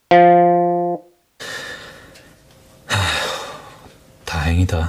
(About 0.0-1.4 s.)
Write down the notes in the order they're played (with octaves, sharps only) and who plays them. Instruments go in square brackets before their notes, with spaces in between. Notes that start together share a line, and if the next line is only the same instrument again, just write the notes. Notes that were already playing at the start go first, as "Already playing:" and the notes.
[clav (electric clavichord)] F3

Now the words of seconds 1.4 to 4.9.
다행이다.